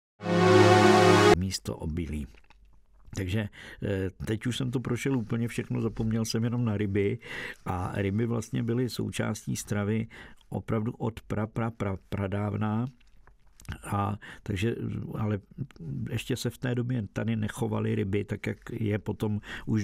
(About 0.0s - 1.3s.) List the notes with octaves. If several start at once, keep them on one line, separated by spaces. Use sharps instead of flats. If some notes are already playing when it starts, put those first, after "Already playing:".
G#2 F3 F#4
G#4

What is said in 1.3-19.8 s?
místo obilí. Takže eh, teď už jsem to prošel úplně všechno, zapomněl jsem jenom na ryby a ryby vlastně byly součástí stravy opravdu od pra, pra, pra, pradávna a takže, ale ještě se v té době tady nechovaly ryby, tak jak je potom už